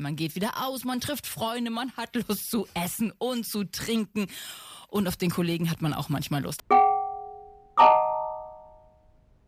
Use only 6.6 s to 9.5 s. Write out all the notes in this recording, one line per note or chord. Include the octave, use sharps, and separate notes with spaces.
G#4 F#5 G5
D#5 F#5 A5 A#5 D6 D#6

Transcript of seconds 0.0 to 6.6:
Man geht wieder aus, man trifft Freunde, man hat Lust zu essen und zu trinken. Und auf den Kollegen hat man auch manchmal Lust.